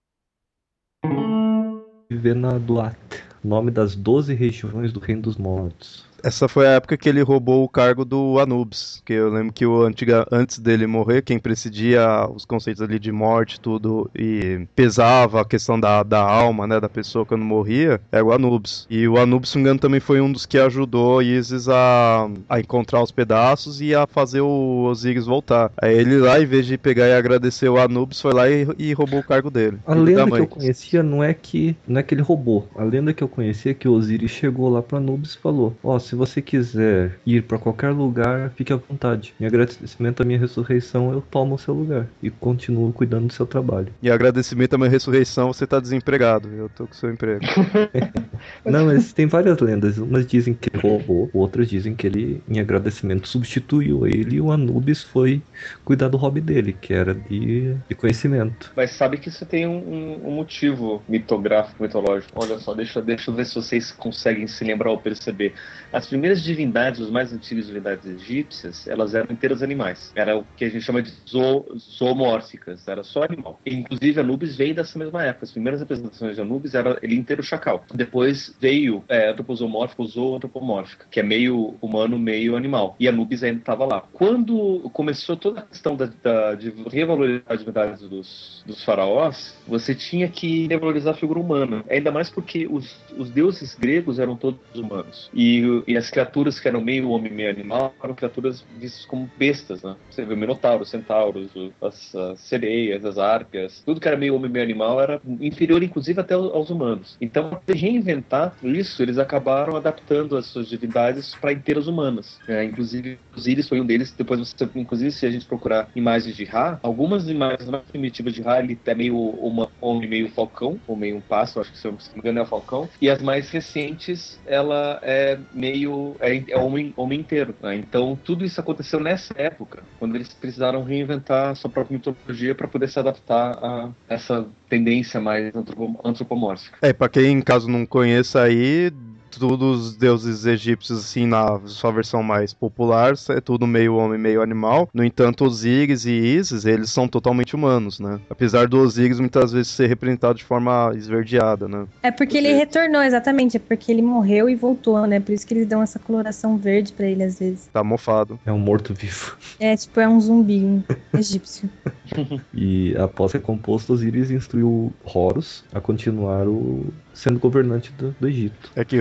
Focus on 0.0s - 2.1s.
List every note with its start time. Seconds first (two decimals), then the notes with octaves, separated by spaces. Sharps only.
1.04 D#3
1.11 C#3
1.18 A3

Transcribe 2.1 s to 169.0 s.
viver na Duat, nome das doze regiões do Reino dos Mortos. Essa foi a época que ele roubou o cargo do Anubis, que eu lembro que o antiga, antes dele morrer, quem presidia os conceitos ali de morte, tudo, e pesava a questão da, da alma, né, da pessoa quando morria, era o Anubis. E o Anubis, se não me engano, também foi um dos que ajudou Isis a, a encontrar os pedaços e a fazer o Osiris voltar. Aí ele lá, em vez de pegar e agradecer o Anubis, foi lá e, e roubou o cargo dele. A lenda que eu conhecia não é que não é que ele roubou. A lenda que eu conhecia é que o Osiris chegou lá para Anubis e falou: Ó, oh, se você quiser ir para qualquer lugar, fique à vontade. Em agradecimento à minha ressurreição, eu tomo o seu lugar e continuo cuidando do seu trabalho. E agradecimento à minha ressurreição, você tá desempregado. Eu tô com seu emprego. Não, mas tem várias lendas. Umas dizem que ele roubou, outras dizem que ele, em agradecimento, substituiu ele e o Anubis foi cuidar do hobby dele, que era de, de conhecimento. Mas sabe que isso tem um, um, motivo mitográfico, mitológico. Olha só, deixa, deixa eu ver se vocês conseguem se lembrar ou perceber. As primeiras divindades, as mais antigas divindades egípcias, elas eram inteiras animais. Era o que a gente chama de zo, zoomórficas, era só animal. Inclusive, Anubis veio dessa mesma época. As primeiras representações de Anubis era ele inteiro chacal. Depois veio é, antroposomórfica, zoantropomórfica, que é meio humano, meio animal. E Anubis ainda estava lá. Quando começou toda a questão da, da, de revalorizar as divindades dos, dos faraós, você tinha que revalorizar a figura humana. Ainda mais porque os, os deuses gregos eram todos humanos. E, e as criaturas que eram meio homem, meio animal, eram criaturas vistas como bestas, né? Você vê o Minotauro, os centauros, as, as sereias, as árpias, tudo que era meio homem, meio animal era inferior, inclusive, até aos humanos. Então, para reinventar isso, eles acabaram adaptando as suas divindades para inteiras humanas. É, inclusive, Osiris foi um deles. Depois, você, inclusive, se a gente procurar imagens de Ra, algumas imagens mais primitivas de Ra, ele é meio uma homem, meio falcão, ou meio um pássaro, acho que se não me engano é o falcão. E as mais recentes, ela é meio. É, é homem, homem inteiro. Né? Então, tudo isso aconteceu nessa época, quando eles precisaram reinventar a sua própria mitologia para poder se adaptar a essa tendência mais antropomórfica. É, para quem caso não conheça aí, todos os deuses egípcios, assim, na sua versão mais popular, é tudo meio homem, meio animal. No entanto, Osíris e Isis, eles são totalmente humanos, né? Apesar do Osíris muitas vezes ser representado de forma esverdeada, né? É porque ele retornou, exatamente. É porque ele morreu e voltou, né? Por isso que eles dão essa coloração verde para ele às vezes. Tá mofado. É um morto-vivo. É, tipo, é um zumbi um egípcio. e após ser composto, Osíris instruiu Horus a continuar o sendo governante do, do Egito. É que